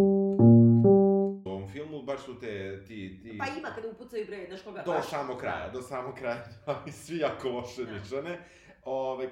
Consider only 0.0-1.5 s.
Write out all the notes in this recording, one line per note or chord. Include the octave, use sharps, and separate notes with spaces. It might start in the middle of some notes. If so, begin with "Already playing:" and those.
Already playing: G3
A#2
G3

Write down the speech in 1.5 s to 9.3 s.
u ovom filmu, baš su te, ti, ti... Pa ima kada upucaju bre, znaš koga? Do baš- samog kraja, do samog kraja, ali svi jako loše Da. nišane. Ove,